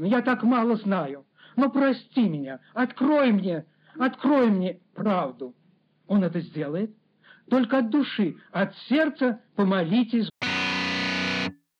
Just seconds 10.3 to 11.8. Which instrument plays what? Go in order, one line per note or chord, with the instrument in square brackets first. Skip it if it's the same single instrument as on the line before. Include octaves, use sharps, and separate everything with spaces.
[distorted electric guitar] F#2 B3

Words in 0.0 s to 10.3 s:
я так мало знаю. Но прости меня, открой мне, открой мне правду. Он это сделает. Только от души, от сердца помолитесь